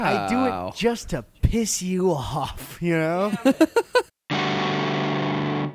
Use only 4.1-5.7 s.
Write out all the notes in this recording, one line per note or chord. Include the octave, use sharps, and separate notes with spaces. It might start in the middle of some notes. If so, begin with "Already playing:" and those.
D3 G3 A3 F#4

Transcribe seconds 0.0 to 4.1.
I do it just to piss you off, you know?